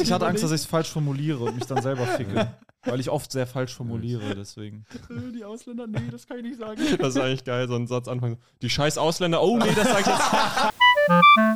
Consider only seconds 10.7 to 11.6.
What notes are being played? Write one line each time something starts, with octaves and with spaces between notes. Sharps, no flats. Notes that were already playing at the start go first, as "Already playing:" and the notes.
B5
D5
F3
D6
A3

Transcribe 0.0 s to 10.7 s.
ich, ich hatte Angst, dass ich es falsch formuliere und mich dann selber ficke. Weil ich oft sehr falsch formuliere, deswegen. Äh, Die Ausländer, nee, das kann ich nicht sagen. Das ist eigentlich geil, so ein Satz anfangen. Die scheiß Ausländer, oh nee, das sag ich jetzt.